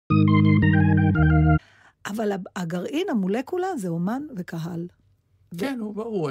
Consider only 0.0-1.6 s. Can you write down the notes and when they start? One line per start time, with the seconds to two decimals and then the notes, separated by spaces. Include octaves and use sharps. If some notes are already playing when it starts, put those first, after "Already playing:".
0.10 G#2 D#3 D#6
0.28 C6
0.45 C6
0.62 G2 D#3 A#5
0.73 G5
0.80 G#5
0.97 G5
1.15 D#3 F5
1.19 D#2 G5
1.30 F5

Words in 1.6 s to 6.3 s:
אבל הגרעין, המולקולה, זה אומן וקהל. כן, הוא ברור,